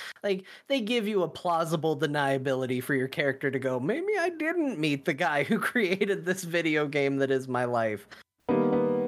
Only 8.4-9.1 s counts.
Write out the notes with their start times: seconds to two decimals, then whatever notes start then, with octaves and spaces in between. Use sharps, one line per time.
8.49 D#3 G3 A#3 B3
8.73 B3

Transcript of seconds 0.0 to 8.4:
Like they give you a plausible deniability for your character to go, maybe I didn't meet the guy who created this video game that is my life.